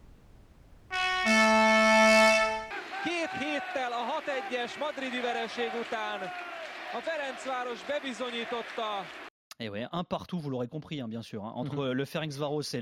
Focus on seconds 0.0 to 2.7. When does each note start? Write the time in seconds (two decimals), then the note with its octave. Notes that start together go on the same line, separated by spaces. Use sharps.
0.92 F#4
1.26 A3 A4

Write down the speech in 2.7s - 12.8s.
Két héttel a 6-1-es madridi vereség után a Ferencváros bebizonyította, Et ouais, un partout, vous l'aurez compris, hein, bien sûr, hein, entre le Ferencváros et